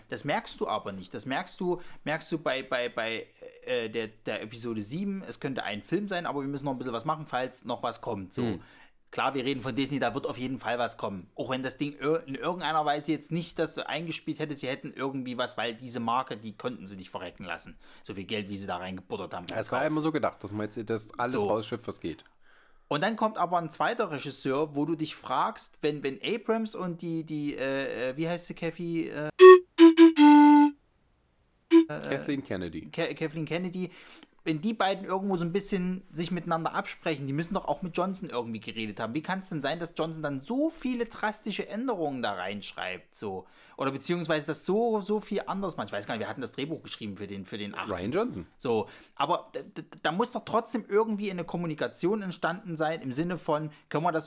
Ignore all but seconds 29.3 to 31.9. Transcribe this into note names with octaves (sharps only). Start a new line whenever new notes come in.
F#4
E4
E4
D4
E4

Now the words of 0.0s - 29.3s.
Das merkst du aber nicht. Das merkst du, merkst du bei, bei, bei äh, der, der Episode 7. Es könnte ein Film sein, aber wir müssen noch ein bisschen was machen, falls noch was kommt. So. Hm. Klar, wir reden von Disney, da wird auf jeden Fall was kommen. Auch wenn das Ding in irgendeiner Weise jetzt nicht das eingespielt hätte, sie hätten irgendwie was, weil diese Marke, die konnten sie nicht verrecken lassen. So viel Geld, wie sie da reingebuttert haben. Es war immer so gedacht, dass man jetzt das alles So. rausschifft, was geht. Und dann kommt aber ein zweiter Regisseur, wo du dich fragst, wenn, wenn Abrams und die, die äh, äh, wie heißt sie, Kathy, äh,